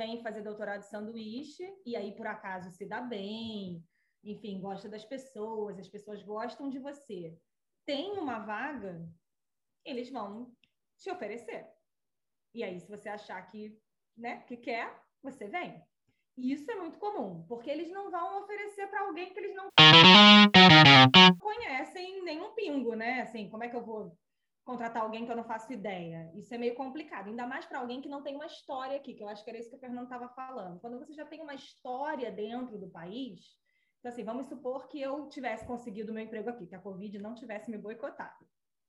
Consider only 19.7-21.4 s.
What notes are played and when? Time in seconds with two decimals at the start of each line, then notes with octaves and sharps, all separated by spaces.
19.79 D#3
19.93 E3
20.04 F#3
20.14 G#3
20.55 F#3
20.70 D#3
20.85 C#3
20.96 C3
21.15 F#3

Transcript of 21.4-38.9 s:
conhecem nenhum pingo, né? Assim, como é que eu vou contratar alguém que eu não faço ideia? Isso é meio complicado, ainda mais para alguém que não tem uma história aqui, que eu acho que era isso que o Fernando estava falando. Quando você já tem uma história dentro do país, então assim, vamos supor que eu tivesse conseguido meu emprego aqui, que a Covid não tivesse me boicotado.